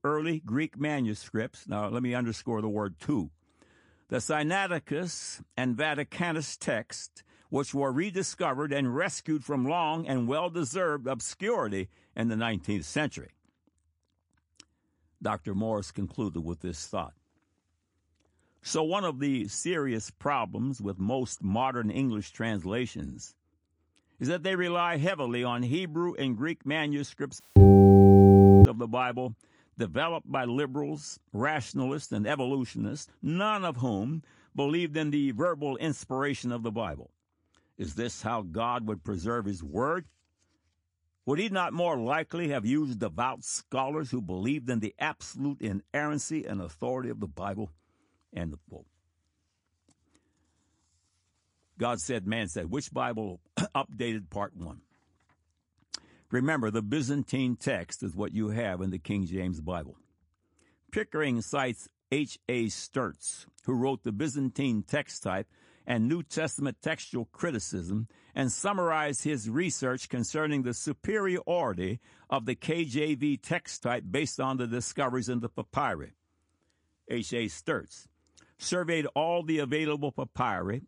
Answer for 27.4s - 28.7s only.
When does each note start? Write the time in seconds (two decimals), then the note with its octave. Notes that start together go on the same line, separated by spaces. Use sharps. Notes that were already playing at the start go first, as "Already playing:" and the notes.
27.56 G2